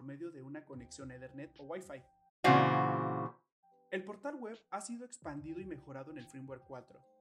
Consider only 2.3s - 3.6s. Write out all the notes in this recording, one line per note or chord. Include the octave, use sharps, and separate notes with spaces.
A#2 C#3 E3 C4 F#4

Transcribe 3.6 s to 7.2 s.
El portal web ha sido expandido y mejorado en el firmware 4.